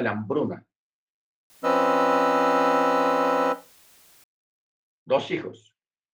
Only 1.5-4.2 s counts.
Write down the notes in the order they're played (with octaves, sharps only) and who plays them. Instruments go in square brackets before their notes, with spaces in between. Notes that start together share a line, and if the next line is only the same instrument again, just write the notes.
[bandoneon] F3 C4 C#4 B4 D#5 E6